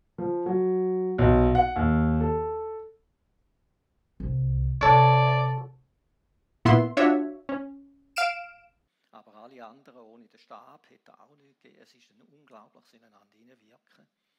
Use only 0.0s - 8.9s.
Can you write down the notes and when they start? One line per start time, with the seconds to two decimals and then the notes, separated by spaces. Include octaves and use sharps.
0.18 F3
0.46 F#3
1.18 B1
1.55 F#5
1.76 D#2
2.21 A4
4.20 C2
4.81 C3 A4 C#5 D5
6.65 A#2 B3 E4 E5 C6
6.97 D4 F4 F#4 C#5 E5
7.49 C#4
8.16 F5 F6 D7 E7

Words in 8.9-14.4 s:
Aber alle anderen ohne den Stab hätte auch nichts gegeben. Es ist ein unglaubliches Ineinander hineinwirken.